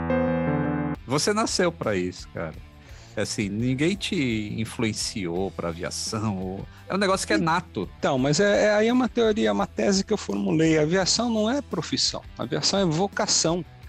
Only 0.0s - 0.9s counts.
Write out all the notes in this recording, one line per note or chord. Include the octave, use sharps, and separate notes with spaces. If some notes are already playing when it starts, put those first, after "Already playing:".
Already playing: E2
B3 C5
E2
D3
D3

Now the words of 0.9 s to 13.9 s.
Você nasceu para isso, cara. É assim, ninguém te influenciou para aviação. É um negócio que é nato. Então, mas é, é, aí é uma teoria, uma tese que eu formulei. A aviação não é profissão. A aviação é vocação.